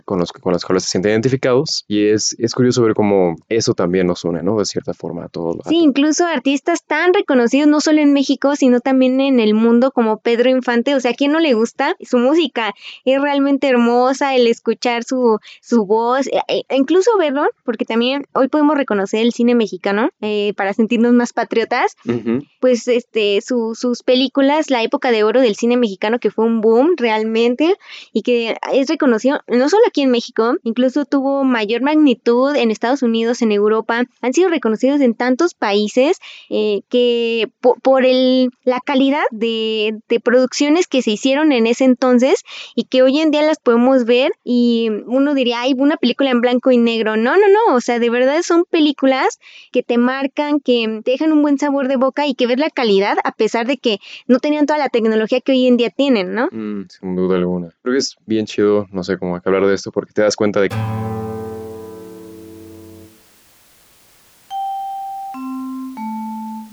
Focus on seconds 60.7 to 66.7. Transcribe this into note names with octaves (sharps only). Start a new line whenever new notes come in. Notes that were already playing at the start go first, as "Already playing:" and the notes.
F#2 A2 C4
G5
C4
A3